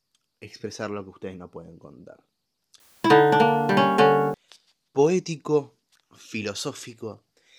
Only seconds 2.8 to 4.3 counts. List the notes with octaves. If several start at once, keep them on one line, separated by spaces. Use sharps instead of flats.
E4
D3 D#4
D4
A#3
G3
C#4
D3 C#4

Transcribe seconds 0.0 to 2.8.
expresar lo que ustedes no pueden contar.